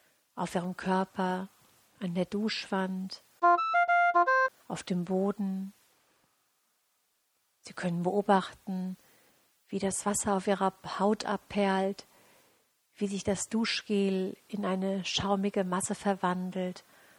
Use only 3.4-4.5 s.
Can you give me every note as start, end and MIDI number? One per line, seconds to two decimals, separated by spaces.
3.43 3.55 65
3.58 3.73 88
3.74 3.83 77
3.88 4.10 77
4.15 4.22 65
4.27 4.46 72